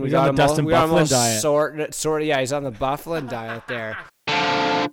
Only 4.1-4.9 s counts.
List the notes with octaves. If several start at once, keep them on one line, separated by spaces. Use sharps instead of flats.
D3 F3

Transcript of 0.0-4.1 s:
We He's got on the him all- Dustin we got him all Byfuglien diet. Sort, sort of, yeah, he's on the Byfuglien diet there.